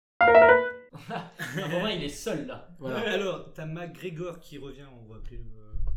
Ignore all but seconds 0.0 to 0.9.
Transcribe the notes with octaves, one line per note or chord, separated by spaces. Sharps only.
F5
A#4
E5
A#4
B4